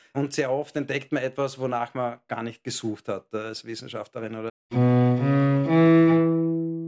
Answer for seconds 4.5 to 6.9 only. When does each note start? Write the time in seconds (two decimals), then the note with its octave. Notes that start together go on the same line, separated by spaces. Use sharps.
4.73 B2
5.21 C#3
5.68 E3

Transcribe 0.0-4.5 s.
Und sehr oft entdeckt man etwas, wonach man gar nicht gesucht hat, als Wissenschaftlerin oder